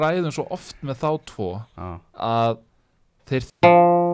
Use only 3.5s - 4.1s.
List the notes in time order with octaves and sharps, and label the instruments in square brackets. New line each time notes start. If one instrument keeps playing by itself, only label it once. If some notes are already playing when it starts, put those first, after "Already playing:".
[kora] F3